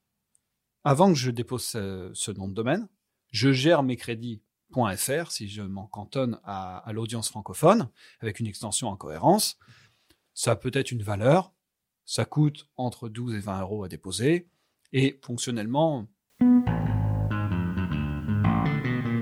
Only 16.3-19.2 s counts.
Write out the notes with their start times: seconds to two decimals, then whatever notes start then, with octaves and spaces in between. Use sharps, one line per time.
16.41 B3
16.66 A1
16.85 G#1
17.31 G#2
17.51 F2
17.77 F#2
17.91 D2
18.28 G#2
18.44 A1
18.65 D3
18.84 B2
19.05 A#2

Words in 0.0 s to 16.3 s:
Avant que je dépose ce, nom de domaine, je gère mes crédits.fr, si je m'en cantonne à, l'audience francophone, avec une extension en cohérence. Ça peut être une valeur, ça coûte entre 12 et 20 euros à déposer, et fonctionnellement,